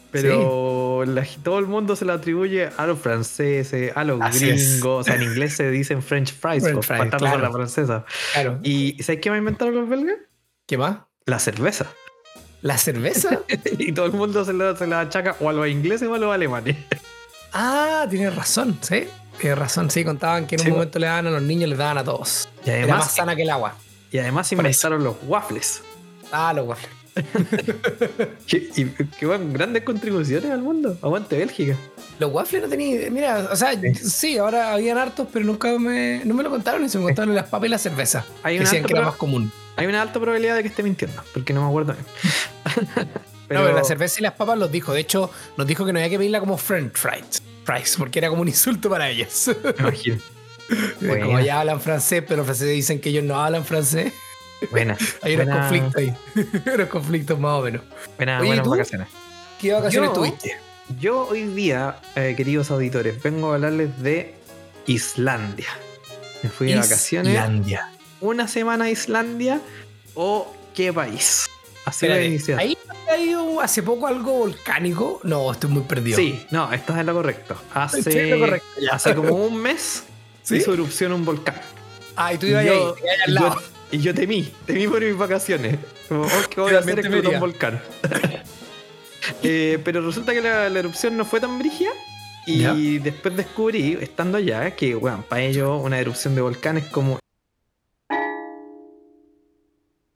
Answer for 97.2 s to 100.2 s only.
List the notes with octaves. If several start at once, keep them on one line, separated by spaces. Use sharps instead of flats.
D4 E4 F4 G#4 D#5 F5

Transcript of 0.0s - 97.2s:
pero la- todo el mundo se la atribuye a los franceses, a los Así es. gringos. O sea, en inglés se dicen French fries, French por fries, faltarle a claro. la francesa. Claro. ¿Y sabes qué me inventaron los belgas? ¿Qué más? La cerveza. ¿La cerveza? y todo el mundo se la, se la achaca o a los ingleses o a los alemanes. ah, tienes razón, sí. Tienes razón, sí. Contaban que en Sí, un po. momento le daban a los niños, les daban a todos. Y Era más además, sana que el agua. y además inventaron los waffles. Ah, los waffles. Que, y, que van grandes contribuciones al mundo. Aguante Bélgica. Los waffles no tenía. Mira, o sea, sí, ahora habían hartos, pero nunca me, no me lo contaron. Y se me contaron las papas y la cerveza. Hay una decían que era más común. Hay una alta probabilidad de que esté mintiendo, porque no me acuerdo bien. Pero, no, pero la cerveza y las papas los dijo. De hecho, nos dijo que no había que pedirla como French fries. Fries, porque era como un insulto para ellos. me imagino. Buena. Como ya hablan francés, pero los franceses dicen que ellos no hablan francés. Buena. Hay unos buena- conflictos ahí. unos conflictos más o menos. Buena, Oye, ¿y buenas tú? vacaciones. ¿Qué vacaciones Yo- tuviste? Yo hoy día, eh, queridos auditores, vengo a hablarles de Islandia. Me fui de vacaciones. Islandia. Una semana a Islandia o qué país. Así Espérate. ¿Ahí ha ido hace poco algo volcánico? No, estoy muy perdido. Sí, no, estás en lo correcto. Hace, lo correcto, como un mes ¿Sí? hizo erupción un volcán. Ah, y tú ibas ahí, yo- al lado. yo- Y yo temí, temí por mis vacaciones. Como, oh, ¿qué voy a hacer? Un volcán. Eh, pero resulta que la, la erupción no fue tan brígida. Y después descubrí, estando allá, que, bueno, para ellos una erupción de volcán es como,